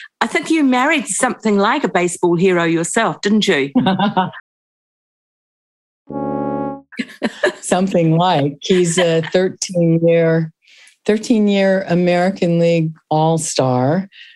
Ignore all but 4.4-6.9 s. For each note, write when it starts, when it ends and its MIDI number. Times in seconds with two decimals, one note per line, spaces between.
6.10 6.70 38
6.10 6.77 61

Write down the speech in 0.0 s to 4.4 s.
I think you married something like a baseball hero yourself, didn't you?